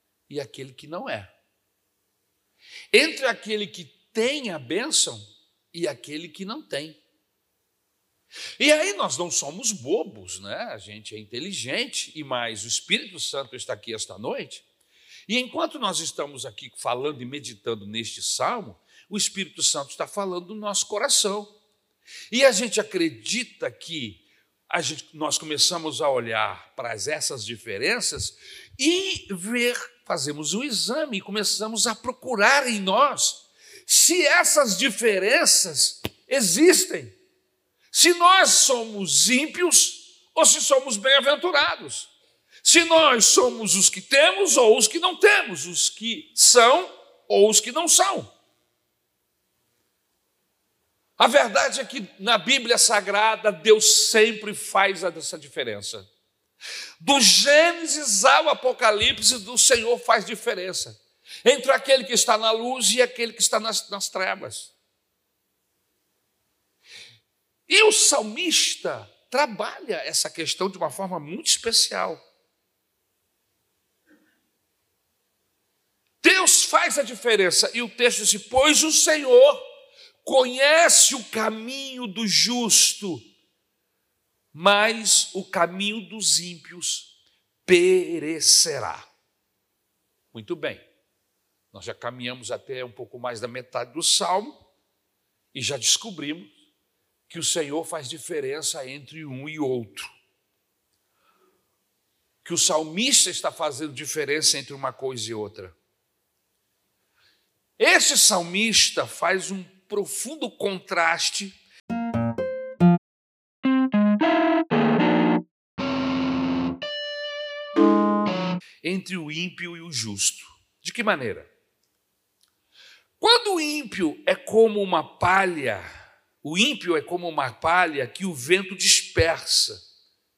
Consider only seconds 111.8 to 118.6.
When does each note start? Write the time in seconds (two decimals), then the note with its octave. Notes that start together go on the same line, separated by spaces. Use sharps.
111.90 A#3
112.14 A#2
112.38 C5
112.80 F3
113.65 C4
113.94 G#3
114.21 D#4 E4 E5 F5
114.71 D#3 A3 A#3 G#4
114.98 F3 A#3 D4 D#4 F#4
115.79 E2 C4 C#5
116.83 D5
117.76 G#3 D4 E4 A4
118.27 F3 C#5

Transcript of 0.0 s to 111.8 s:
e aquele que não é. Entre aquele que tem a bênção e aquele que não tem. E aí nós não somos bobos, né? A gente é inteligente e mais o Espírito Santo está aqui esta noite. E enquanto nós estamos aqui falando e meditando neste salmo, o Espírito Santo está falando do nosso coração. E a gente acredita que gente, nós começamos a olhar para essas diferenças e ver, fazemos um exame e começamos a procurar em nós se essas diferenças existem se nós somos ímpios ou se somos bem-aventurados. Se nós somos os que temos ou os que não temos, os que são ou os que não são. A verdade é que na Bíblia Sagrada Deus sempre faz essa diferença. Do Gênesis ao Apocalipse, do Senhor faz diferença entre aquele que está na luz e aquele que está nas, nas trevas. E o salmista trabalha essa questão de uma forma muito especial. Deus faz a diferença, e o texto diz: Pois o Senhor conhece o caminho do justo, mas o caminho dos ímpios perecerá. Muito bem, nós já caminhamos até um pouco mais da metade do salmo e já descobrimos que o Senhor faz diferença entre um e outro. Que o salmista está fazendo diferença entre uma coisa e outra. Este salmista faz um profundo contraste